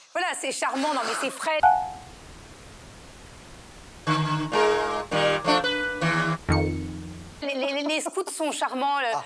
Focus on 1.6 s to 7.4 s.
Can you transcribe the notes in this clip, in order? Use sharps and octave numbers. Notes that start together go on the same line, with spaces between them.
F5 F#5 G#5 A5 F#6
D3
A#2 G#3 A#4
A#2 D#3 G3
F3 A3 D4
B4
D#2 E3
F2 D#3 C#7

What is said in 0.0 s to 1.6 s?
Voilà, c'est charmant. Non, mais c'est frais.